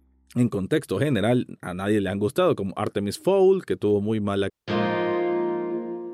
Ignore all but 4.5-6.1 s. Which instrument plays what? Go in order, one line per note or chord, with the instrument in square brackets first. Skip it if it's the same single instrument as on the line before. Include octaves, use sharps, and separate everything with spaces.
[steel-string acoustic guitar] F3 G#3 A#3 D#4 F4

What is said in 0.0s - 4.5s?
en contexto general a nadie le han gustado, como Artemis Fowl, que tuvo muy mala